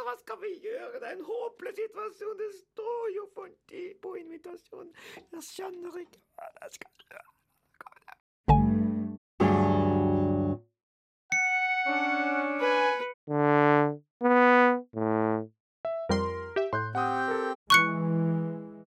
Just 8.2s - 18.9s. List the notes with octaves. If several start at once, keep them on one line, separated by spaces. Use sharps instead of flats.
A1 G2 D3 A3 G#5
D2 G2 F#3 G3 D4 G#4
F#5 C#7
C#4 D4
B4 G#5
D3
B3
A2
E5
F2 G3 A#4 C6
G4 E5
A2 C6 F#6 G6
C4 G4 F#5 G5 D#6
A4 A#4
E3 G#3 C#6 F#6 C#7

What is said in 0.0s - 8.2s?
Hva skal vi gjøre? Det er en håpløs situasjon. Det står jo fondy på invitasjonen. Jeg skjønner ikke hva jeg skal gjøre.